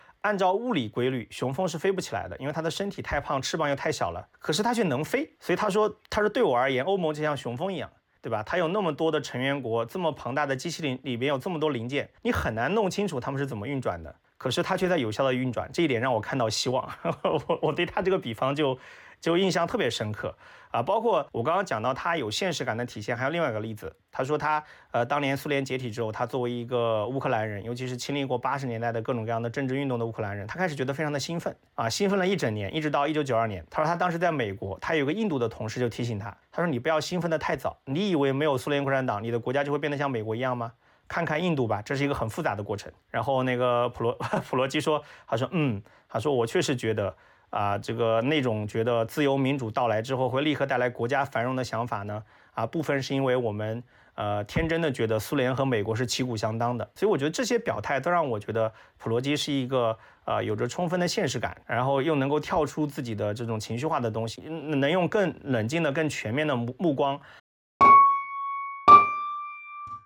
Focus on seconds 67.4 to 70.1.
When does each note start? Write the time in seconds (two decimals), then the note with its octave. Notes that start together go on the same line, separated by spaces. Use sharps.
67.81 C#6
68.88 D6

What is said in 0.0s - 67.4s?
按照物理规律，雄蜂是飞不起来的，因为它的身体太胖，翅膀又太小了。可是它却能飞，所以他说，他说对我而言，欧盟就像雄蜂一样，对吧？它有那么多的成员国，这么庞大的机器里里边有这么多零件，你很难弄清楚它们是怎么运转的。可是它却在有效的运转，这一点让我看到希望。我我对他这个比方就。就印象特别深刻啊。包括我刚刚讲到他有现实感的体现，还有另外一个例子，他说他呃当年苏联解体之后，他作为一个乌克兰人，尤其是经历过八十年代的各种各样的政治运动的乌克兰人，他开始觉得非常的兴奋啊，兴奋了一整年，一直到一九九二年。他说他当时在美国，他有个印度的同事就提醒他，他说你不要兴奋的太早，你以为没有苏联共产党，你的国家就会变得像美国一样吗？看看印度吧，这是一个很复杂的过程。然后那个普罗普罗基说，他说嗯，他说我确实觉得啊，这个那种觉得自由民主到来之后会立刻带来国家繁荣的想法呢，啊，部分是因为我们呃天真的觉得苏联和美国是旗鼓相当的。所以我觉得这些表态都让我觉得普罗基是一个呃有着充分的现实感，然后又能够跳出自己的这种情绪化的东西，能用更冷静的、更全面的目目光。